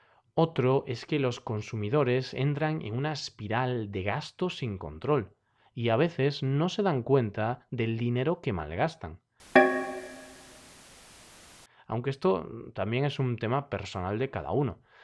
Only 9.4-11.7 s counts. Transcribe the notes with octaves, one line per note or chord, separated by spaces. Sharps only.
C4 F#4 D5 D#5 G#6 D7